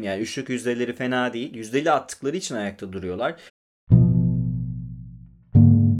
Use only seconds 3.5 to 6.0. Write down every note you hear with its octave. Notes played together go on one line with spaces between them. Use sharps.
A1 B2 F3
G#2 D3 A#3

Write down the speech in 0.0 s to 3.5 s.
Yani üçlük yüzdeleri fena değil. Yüzdeli attıkları için ayakta duruyorlar.